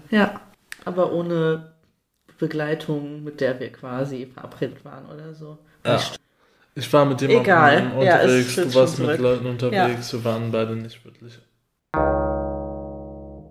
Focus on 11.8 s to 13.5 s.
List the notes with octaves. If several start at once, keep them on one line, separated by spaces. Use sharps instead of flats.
C#2 D#3